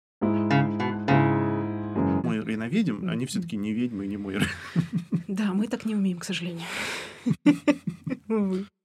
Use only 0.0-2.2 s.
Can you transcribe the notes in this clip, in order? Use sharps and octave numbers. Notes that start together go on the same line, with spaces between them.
G#2 G#3 E4
C#3
B2
G#2 C#3 G#3 E4
F#2 C#3 E3 G#3